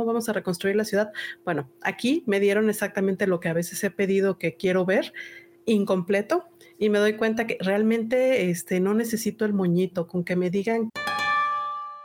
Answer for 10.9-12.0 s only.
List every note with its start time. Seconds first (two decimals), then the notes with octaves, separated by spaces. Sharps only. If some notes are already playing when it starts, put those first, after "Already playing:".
10.96 D5
11.07 G#5
11.19 D5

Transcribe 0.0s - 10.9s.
vamos a reconstruir la ciudad? Bueno, aquí me dieron exactamente lo que a veces he pedido que quiero ver incompleto y me doy cuenta que realmente este, no necesito el moñito, con que me digan